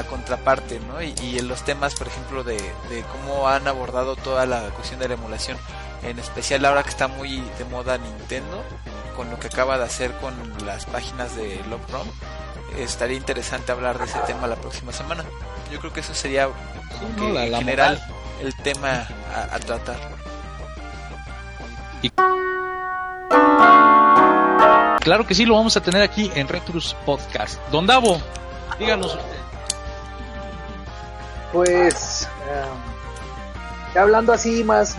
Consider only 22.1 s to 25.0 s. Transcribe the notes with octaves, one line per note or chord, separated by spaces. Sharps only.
F#4
C#4 D4 B4 E5
A3 F#4 F5
F#3 C#4 D#4
A4 C#5 D#5 F5